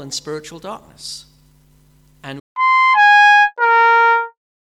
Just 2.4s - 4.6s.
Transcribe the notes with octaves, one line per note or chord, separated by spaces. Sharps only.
C6
G#5
A#4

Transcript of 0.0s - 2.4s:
and spiritual darkness and